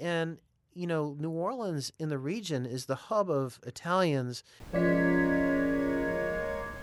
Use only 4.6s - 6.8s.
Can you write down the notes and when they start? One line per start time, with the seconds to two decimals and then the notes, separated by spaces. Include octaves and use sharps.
4.73 F3 G#3 A#3 C#4 F4 C#5 D5 B6